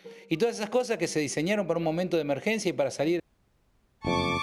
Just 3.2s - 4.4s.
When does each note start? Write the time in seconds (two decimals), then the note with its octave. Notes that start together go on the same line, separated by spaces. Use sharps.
4.04 F#1 F2 A5 C#6 D6